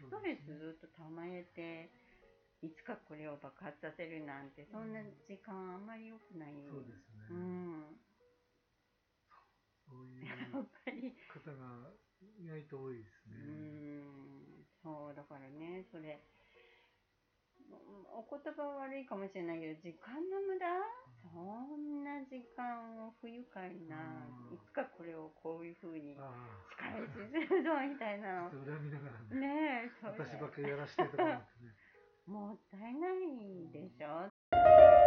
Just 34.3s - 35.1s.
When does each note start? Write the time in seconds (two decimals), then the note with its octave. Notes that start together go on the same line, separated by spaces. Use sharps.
34.53 F5
34.65 D#5
34.78 D5 F5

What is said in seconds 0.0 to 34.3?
ストレスずっと溜めていつかこれを爆発させるなんてそんな時間あんまり良くない。そうですね。うんそういうやっぱり方が意外と多いですね。んそうだからねそれうんお言葉は悪いかもしれないけど時間の無駄？そんな時間を不愉快なうんいつかこれをこういうふうにあ仕返しするぞみたいあ、なのちょっと恨みながらね。ねえ私ばっかりやらしてとか思ってね。もったいないでしょ？